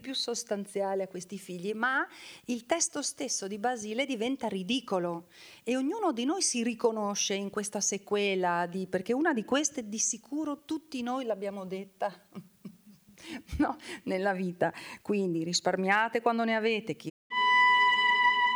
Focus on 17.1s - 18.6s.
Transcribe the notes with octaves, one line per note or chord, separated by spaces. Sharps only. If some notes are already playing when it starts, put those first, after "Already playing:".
B5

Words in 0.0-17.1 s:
più sostanziale a questi figli, ma il testo stesso di Basile diventa ridicolo e ognuno di noi si riconosce in questa sequela, di, perché una di queste di sicuro tutti noi l'abbiamo detta no, nella vita. Quindi risparmiate quando ne avete, chi